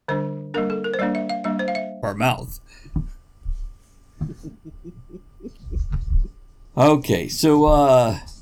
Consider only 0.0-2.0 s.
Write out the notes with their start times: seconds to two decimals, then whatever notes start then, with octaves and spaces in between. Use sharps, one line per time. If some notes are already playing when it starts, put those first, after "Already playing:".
0.08 D3 G3 D4 C5
0.54 G3 A#3 D4 A#4
0.70 A4
0.84 A#4
0.94 C5
0.99 G3 A#3 D4 D5
1.15 E5
1.29 F5
1.44 G3 A#3 D4 E5
1.59 C5
1.68 F5
1.75 E5